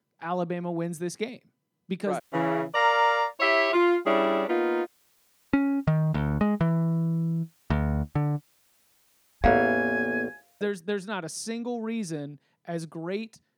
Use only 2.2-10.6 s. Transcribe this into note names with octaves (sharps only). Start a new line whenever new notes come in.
C#3 E3
A#4 D5 F5 A#5
E4 G4 C#5 E5
F4
G3 C#4 D4 E4 G#4
A#3 B3 D#4 F4
C#4
D#3
D2
G#3
E3
D2
D3
A1 E2 A#3 B3 F5 G#5 A#5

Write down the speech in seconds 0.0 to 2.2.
Alabama wins this game because Right.